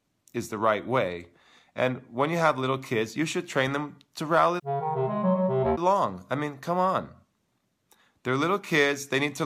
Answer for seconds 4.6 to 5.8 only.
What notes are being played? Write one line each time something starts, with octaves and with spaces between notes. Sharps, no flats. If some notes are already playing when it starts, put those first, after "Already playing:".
C#3
D#3
C3
G#3
F#3
F#3
C3
D#2